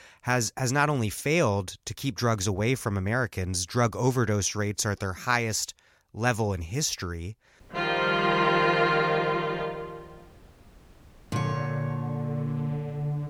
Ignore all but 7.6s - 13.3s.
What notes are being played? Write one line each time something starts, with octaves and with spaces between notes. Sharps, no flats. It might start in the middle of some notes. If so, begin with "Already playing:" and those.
D#3 F3 G3 F4
A#2 D3 C#5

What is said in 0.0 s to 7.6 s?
has has not only failed to keep drugs away from Americans. Drug overdose rates are at their highest level in history,